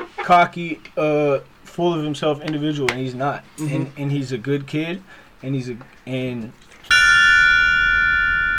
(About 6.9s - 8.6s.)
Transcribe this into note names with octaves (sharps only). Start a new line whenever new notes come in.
F6 F#6 A6 D7 F7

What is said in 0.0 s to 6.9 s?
cocky, uh, full of himself individual, and he's not. And and he's a good kid, and he's a and